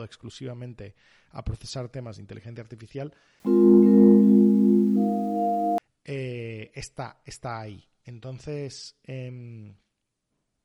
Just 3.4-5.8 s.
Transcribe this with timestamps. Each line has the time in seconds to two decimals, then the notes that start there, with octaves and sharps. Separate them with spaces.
3.45 G#3 C4 F4 A#4
3.82 G#3 C4 F4 A#4
4.19 G#3 C4 F4
4.57 G#3 C4 F4
4.94 D#4 A#4 F5
5.32 D#4 A#4 F5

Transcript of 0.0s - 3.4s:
exclusivamente a procesar temas de inteligencia artificial,